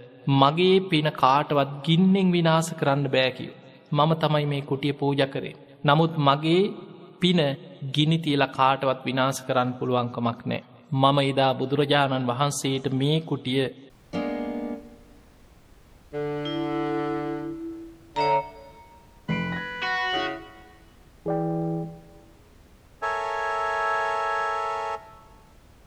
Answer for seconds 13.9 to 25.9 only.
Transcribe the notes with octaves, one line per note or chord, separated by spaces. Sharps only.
G#3 A#3 B3 D4
D3
E4
D3 C#5 E5 A#5
F1 B4 C7 D7
G#6 A#6
F#4 B5
C#3 E4 F#5
E3 G#4 D5 G5
A4 A#4 C#5 E5 G#5